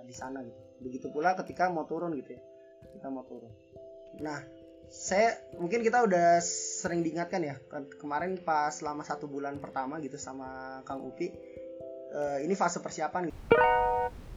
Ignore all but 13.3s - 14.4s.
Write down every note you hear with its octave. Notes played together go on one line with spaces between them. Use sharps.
A#4 B4 D#5 F#5 A#5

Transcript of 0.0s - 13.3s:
di sana gitu. Begitu pula ketika mau turun gitu ya kita mau turun. Nah saya mungkin kita udah sering diingatkan ya Kan kemarin pas selama satu bulan pertama gitu sama Kang Upi eh, ini fase persiapan